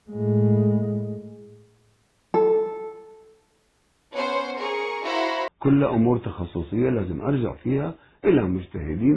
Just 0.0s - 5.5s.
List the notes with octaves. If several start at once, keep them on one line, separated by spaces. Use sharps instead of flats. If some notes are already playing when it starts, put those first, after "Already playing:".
A2 G#3
A4
B3 C#4 C5 F#5
G#4 A#4 C#6
E4 F#4 C5 F5 A#5 B5